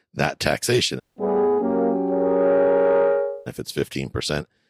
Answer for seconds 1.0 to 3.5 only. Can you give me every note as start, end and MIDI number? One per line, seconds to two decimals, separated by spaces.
1.19 1.58 45
1.19 1.44 55
1.19 1.44 57
1.19 1.58 59
1.19 1.58 68
1.60 3.17 54
1.60 1.91 58
1.60 3.17 61
1.60 3.17 67
2.10 3.42 68
2.10 3.42 70
2.10 3.42 73